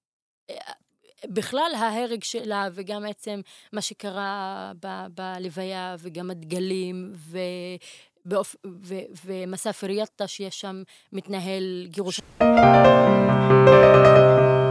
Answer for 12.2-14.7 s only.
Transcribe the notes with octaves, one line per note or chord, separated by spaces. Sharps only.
A#3 D#5
F5
C3 G5
D5
C3 C5
G3
C3
C3
C5
C3 D5
D#5
C3 D#5
D#5
C3 D#5
C3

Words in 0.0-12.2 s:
אה, בכלל ההרג שלה וגם עצם מה שקרה ב- בלוויה וגם הדגלים באופ... ו... ומסאפר יטא שיש שם מתנהל גירוש.